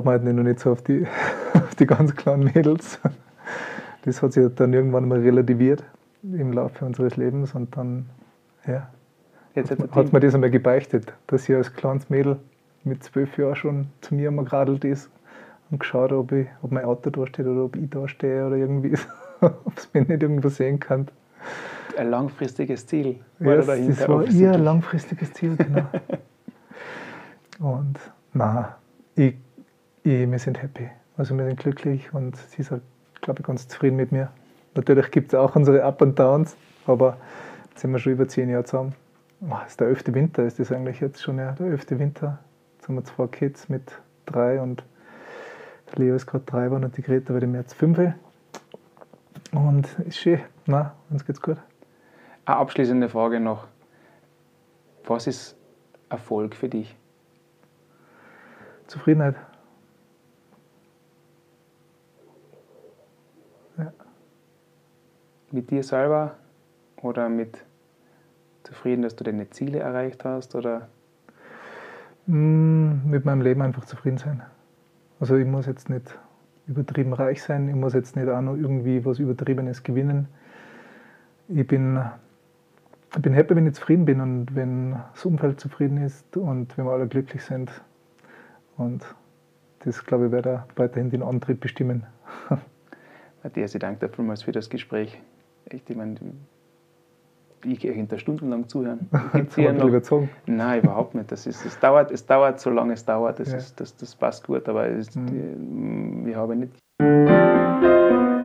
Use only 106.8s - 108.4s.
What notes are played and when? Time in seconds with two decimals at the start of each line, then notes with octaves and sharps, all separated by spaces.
107.00 D3
107.26 F3 C4 G4 D5
107.54 C4
107.82 F4 C5 D#5
108.09 B3